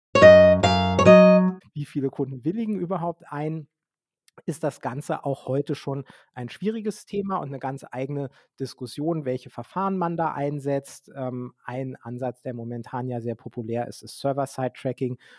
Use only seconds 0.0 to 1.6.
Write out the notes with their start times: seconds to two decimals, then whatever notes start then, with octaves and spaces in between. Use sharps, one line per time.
0.15 C#5
0.21 F#2 D#5
0.63 F#2 F5
0.99 C#5
1.05 F#3 D#5